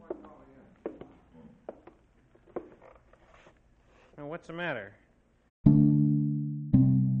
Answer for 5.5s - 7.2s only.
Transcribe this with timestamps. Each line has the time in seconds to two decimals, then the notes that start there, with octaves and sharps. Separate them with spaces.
5.66 D3 A3 D4
6.73 C3 G3 C4